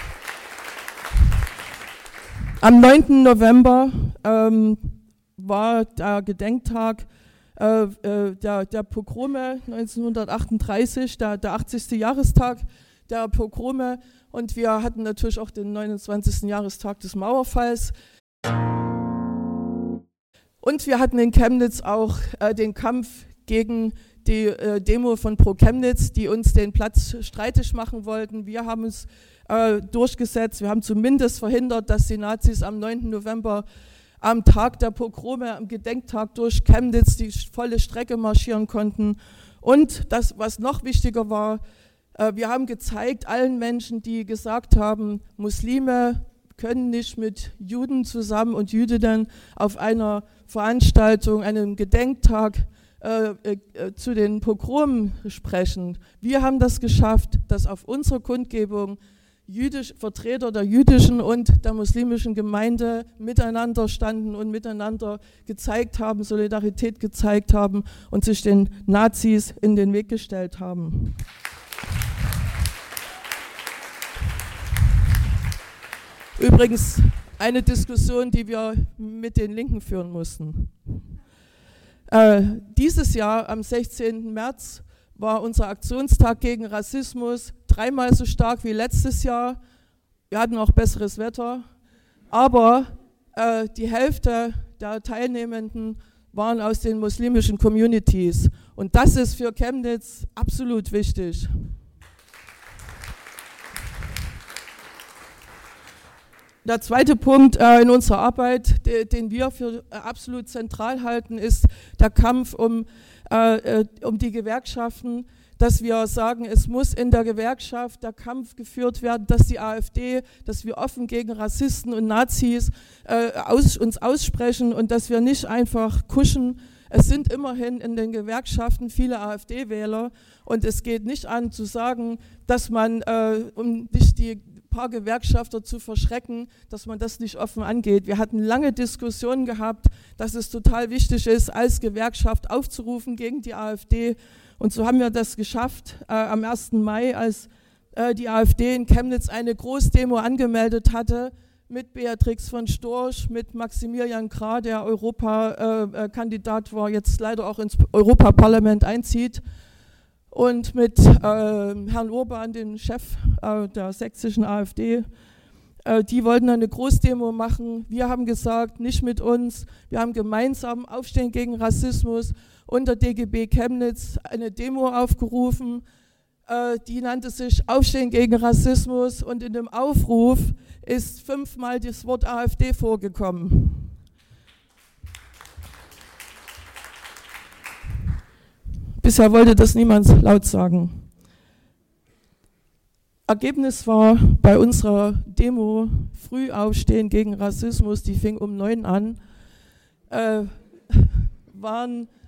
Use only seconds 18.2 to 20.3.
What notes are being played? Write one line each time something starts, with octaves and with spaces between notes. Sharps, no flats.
F2 A#2 D#4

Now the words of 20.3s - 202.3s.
Und wir hatten in Chemnitz auch äh, den Kampf gegen die äh, Demo von Pro Chemnitz, die uns den Platz streitig machen wollten. Wir haben es äh, durchgesetzt. Wir haben zumindest verhindert, dass die Nazis am 9. November am Tag der Pogrome, am Gedenktag durch Chemnitz die volle Strecke marschieren konnten. Und das, was noch wichtiger war, wir haben gezeigt allen Menschen, die gesagt haben, Muslime können nicht mit Juden zusammen und Jüdinnen auf einer Veranstaltung, einem Gedenktag äh, äh, zu den Pogromen sprechen. Wir haben das geschafft, dass auf unserer Kundgebung jüdisch, Vertreter der jüdischen und der muslimischen Gemeinde miteinander standen und miteinander gezeigt haben, Solidarität gezeigt haben und sich den Nazis in den Weg gestellt haben. Übrigens eine Diskussion, die wir mit den Linken führen mussten. Äh, dieses Jahr, am 16. März, war unser Aktionstag gegen Rassismus dreimal so stark wie letztes Jahr. Wir hatten auch besseres Wetter, aber äh, die Hälfte der Teilnehmenden waren aus den muslimischen Communities. Und das ist für Chemnitz absolut wichtig. Der zweite Punkt äh, in unserer Arbeit, de, den wir für äh, absolut zentral halten, ist der Kampf um, äh, äh, um die Gewerkschaften, dass wir sagen, es muss in der Gewerkschaft der Kampf geführt werden, dass die AfD, dass wir offen gegen Rassisten und Nazis äh, aus, uns aussprechen und dass wir nicht einfach kuschen. Es sind immerhin in den Gewerkschaften viele AfD-Wähler und es geht nicht an zu sagen, dass man, äh, um nicht die paar Gewerkschafter zu verschrecken, dass man das nicht offen angeht. Wir hatten lange Diskussionen gehabt, dass es total wichtig ist, als Gewerkschaft aufzurufen gegen die AfD. Und so haben wir das geschafft äh, am 1. Mai, als äh, die AfD in Chemnitz eine Großdemo angemeldet hatte mit Beatrix von Storch, mit Maximilian Krah, der Europakandidat äh, war, jetzt leider auch ins Europaparlament einzieht und mit äh, Herrn Urban, dem Chef äh, der sächsischen AfD. Äh, die wollten eine Großdemo machen. Wir haben gesagt, nicht mit uns. Wir haben gemeinsam Aufstehen gegen Rassismus unter DGB Chemnitz eine Demo aufgerufen. Äh, die nannte sich Aufstehen gegen Rassismus und in dem Aufruf ist fünfmal das Wort AfD vorgekommen. Bisher wollte das niemand laut sagen. Ergebnis war bei unserer Demo Früh aufstehen gegen Rassismus, die fing um neun an, äh, waren